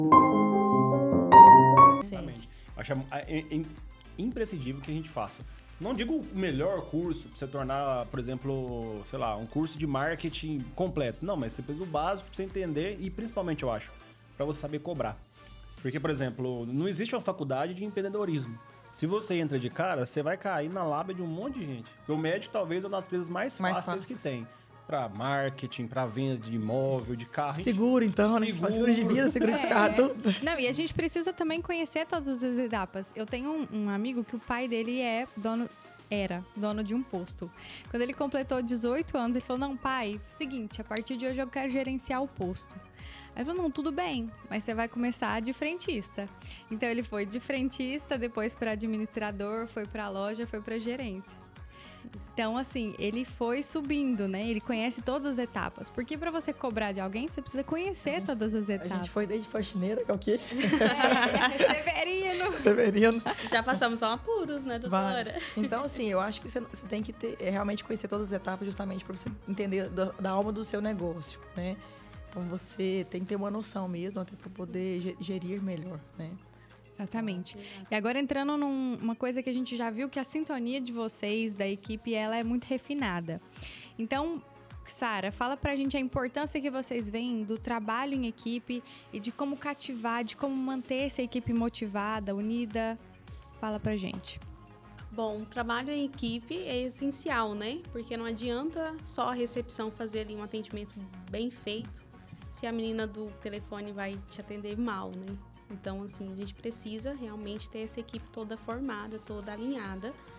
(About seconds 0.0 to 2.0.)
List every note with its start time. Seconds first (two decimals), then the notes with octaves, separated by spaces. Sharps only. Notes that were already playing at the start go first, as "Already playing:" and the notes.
Already playing: D#3
0.12 C4 C6
0.32 G#3
0.52 G4
0.72 C3
0.92 C#4
1.12 F2
1.32 G3 A#5
1.47 A#5
1.53 C3
1.72 C#4
1.77 C#6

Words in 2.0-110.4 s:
essência. Acho é, é, imprescindível que a gente faça. Não digo o melhor curso pra você tornar, por exemplo, sei lá, um curso de marketing completo. Não, mas você fez o básico pra você entender e principalmente, eu acho, para você saber cobrar. Porque, por exemplo, não existe uma faculdade de empreendedorismo. Se você entra de cara, você vai cair na lábia de um monte de gente. Porque o médico talvez é uma das empresas mais, mais fáceis, fáceis que tem para marketing, para venda de imóvel, de carro. Seguro, então, né? Seguro. Seguro de vida, seguro é. de carro, tudo. Não, e a gente precisa também conhecer todas as etapas. Eu tenho um, um amigo que o pai dele é dono era dono de um posto. Quando ele completou 18 anos, ele falou: Não, pai, seguinte, a partir de hoje eu quero gerenciar o posto. Aí ele falou: Não, tudo bem, mas você vai começar de frentista. Então ele foi de frentista, depois para administrador, foi para loja, foi para gerência. Então, assim, ele foi subindo, né? Ele conhece todas as etapas. Porque para você cobrar de alguém, você precisa conhecer uhum. todas as etapas. A gente foi desde faxineira, que é o quê? É, Severino. Severino. Já passamos só apuros, né, doutora? Vários. Então, assim, eu acho que você, você tem que ter, é, realmente conhecer todas as etapas justamente para você entender da, da alma do seu negócio, né? Então, você tem que ter uma noção mesmo, até para poder gerir melhor, né? Exatamente. E agora entrando numa coisa que a gente já viu que a sintonia de vocês, da equipe, ela é muito refinada. Então, Sara, fala pra gente a importância que vocês veem do trabalho em equipe e de como cativar, de como manter essa equipe motivada, unida. Fala pra gente. Bom, trabalho em equipe é essencial, né? Porque não adianta só a recepção fazer ali um atendimento bem feito se a menina do telefone vai te atender mal, né? Então, assim, a gente precisa realmente ter essa equipe toda formada, toda alinhada,